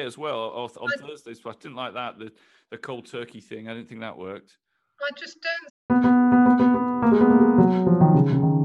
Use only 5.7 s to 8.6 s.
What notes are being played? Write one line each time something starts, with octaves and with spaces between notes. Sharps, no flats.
B3
B3
B3
B3
B3
B3
A#3
G#3
B3
A#3
G#3
F#3
F3
D#3
C#3
C#3
D#3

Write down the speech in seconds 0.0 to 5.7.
as well. On, on Thursday splash. Didn't like that. The the cold turkey thing. I didn't think that worked. I just don't